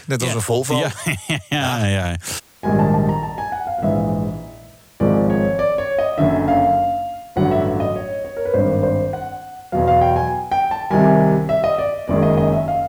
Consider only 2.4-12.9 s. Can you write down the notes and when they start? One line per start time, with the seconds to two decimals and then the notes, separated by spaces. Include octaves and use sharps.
2.63 A#1 G#2 D#3 G3 G#5
2.79 A5
2.94 A5
3.09 A#5
3.23 A5
3.38 G#5
3.52 F#5
3.67 F5
3.79 F5
3.82 A#1 G#2 E3 E5
5.00 G#1 G#2 F3 G#3 D5
5.30 C#5
5.59 D5
5.78 C#5
5.98 D#5
6.18 F#1 F#2 D3 E5
6.48 F5
7.36 A1 G2 D3 F#3 F#5
7.51 E5
7.80 D#5
7.96 C#5
8.25 C#5
8.37 A#4
8.45 B4
8.54 G#1 G2 D#3 C5
8.83 C5
9.13 F#5
9.72 E2 B2 F#3 F5
9.88 F5
10.01 G5
10.16 G#5
10.52 G5
10.71 A5
10.90 C2 C3 D#3 G3 G#5
11.49 E5
11.64 D#5
11.78 D5
12.08 F#1 F#2 D#3 G#3 D5
12.23 D#5
12.37 D#5
12.52 E5
12.68 F5